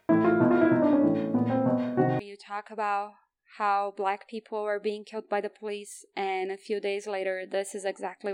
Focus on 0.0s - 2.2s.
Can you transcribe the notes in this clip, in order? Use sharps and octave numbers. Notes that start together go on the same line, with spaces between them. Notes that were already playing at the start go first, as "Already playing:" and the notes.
A2 E3 E4
F4
B2 E4
F4
E4
B2 D#4
D4
C#4
A2 E3
A#2 B3
C4
B2
C3 D#3 F#4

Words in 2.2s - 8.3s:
you talk about how black people are being killed by the police, and a few days later, this is exactly